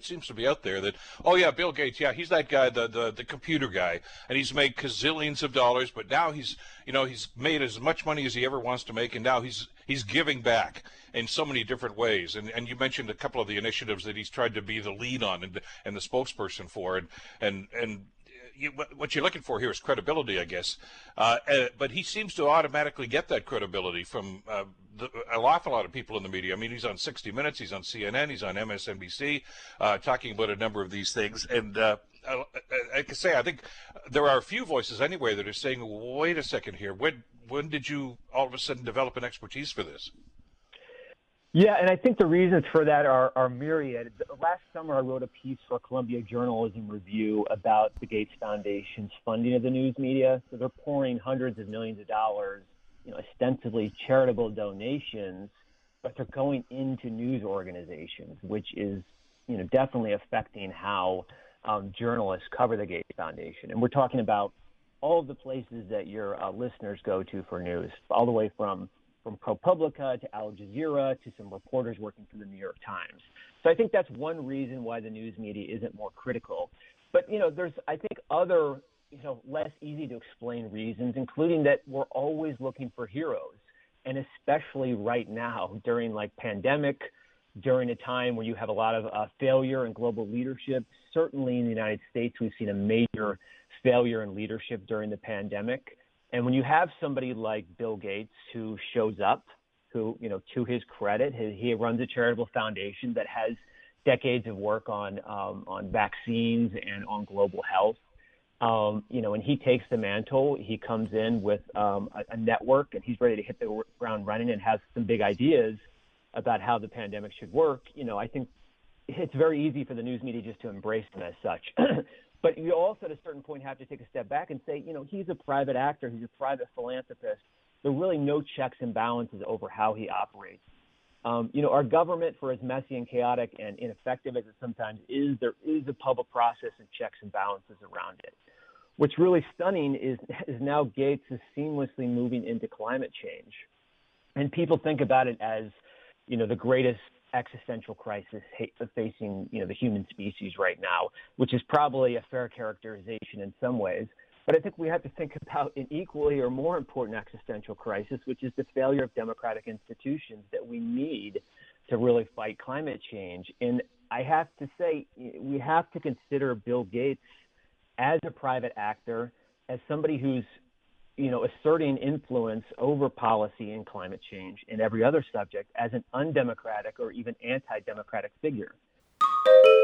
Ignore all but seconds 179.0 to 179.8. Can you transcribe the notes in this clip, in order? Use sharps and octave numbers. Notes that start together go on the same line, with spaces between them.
C#6 D#6
C5 D#5
A4 D#7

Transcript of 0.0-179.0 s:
seems to be out there that oh yeah, Bill Gates, yeah, he's that guy, the the, the computer guy, and he's made gazillions of dollars, but now he's you know he's made as much money as he ever wants to make, and now he's he's giving back in so many different ways. And and you mentioned a couple of the initiatives that he's tried to be the lead on and and the spokesperson for, and and and you, what you're looking for here is credibility, I guess. Uh, uh, but he seems to automatically get that credibility from uh, the, an awful lot of people in the media. I mean, he's on 60 Minutes, he's on CNN, he's on MSNBC, uh, talking about a number of these things. And uh, I, I, can say, I think there are a few voices anyway that are saying, "Wait a second here. When when did you all of a sudden develop an expertise for this?" Yeah, and I think the reasons for that are, are myriad. Last summer, I wrote a piece for Columbia Journalism Review about the Gates Foundation's funding of the news media. So they're pouring hundreds of millions of dollars, you know, ostensibly charitable donations, but they're going into news organizations, which is, you know, definitely affecting how um, journalists cover the Gates Foundation. And we're talking about all of the places that your uh, listeners go to for news, all the way from from ProPublica to Al Jazeera to some reporters working for the New York Times. So I think that's one reason why the news media isn't more critical. But you know, there's I think other you know less easy to explain reasons, including that we're always looking for heroes, and especially right now during like pandemic, during a time where you have a lot of uh, failure in global leadership. Certainly in the United States, we've seen a major failure in leadership during the pandemic. And when you have somebody like Bill Gates who shows up, who, you know, to his credit, he, he runs a charitable foundation that has decades of work on um, on vaccines and on global health. Um, you know, when he takes the mantle, he comes in with um, a, a network, and he's ready to hit the ground running and has some big ideas about how the pandemic should work. You know, I think it's very easy for the news media just to embrace him as such. but you also, at a certain point, have to take a step back and say, you know, he's a private actor, he's a private philanthropist. There are really no checks and balances over how he operates. Um, you know, our government, for as messy and chaotic and ineffective as it sometimes is, there is a public process and checks and balances around it. What's really stunning is, is now Gates is seamlessly moving into climate change. And people think about it as, you know, the greatest existential crisis facing, you know, the human species right now, which is probably a fair characterization in some ways. But I think we have to think about an equally or more important existential crisis, which is the failure of democratic institutions that we need to really fight climate change. And I have to say, we have to consider Bill Gates as a private actor, as somebody who's you know, asserting influence over policy and climate change and every other subject as an undemocratic or even anti-democratic figure.